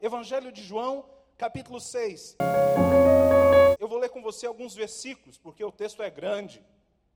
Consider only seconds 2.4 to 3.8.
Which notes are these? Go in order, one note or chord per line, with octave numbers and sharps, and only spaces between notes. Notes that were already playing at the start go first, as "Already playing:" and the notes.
Already playing: C#3 F3 G#3 D#4 C#5 F5
C#5
F2 F3 C#4 C#5
C#5
D#5
D#5
C#5
C#5
C#5